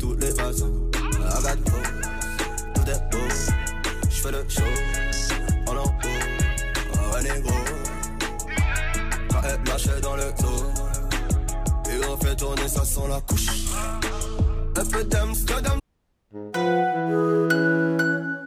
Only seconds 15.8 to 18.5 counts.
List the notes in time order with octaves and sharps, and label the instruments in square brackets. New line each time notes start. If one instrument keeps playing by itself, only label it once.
[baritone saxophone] G#2
[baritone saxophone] F3 [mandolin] B4 [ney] F#5
[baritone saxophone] E3
[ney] G#4
[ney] C#4 [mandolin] F#6
[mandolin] F#6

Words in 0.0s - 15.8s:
toutes les façons. Agathe, oh, tout est beau. J'fais le show. Lâchait dans le dos. Et on fait tourner, ça sent la couche. Un peu d'Amsterdam